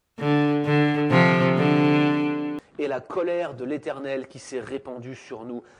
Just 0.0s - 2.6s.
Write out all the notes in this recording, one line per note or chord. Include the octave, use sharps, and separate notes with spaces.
D3
D3
C3 F3
D3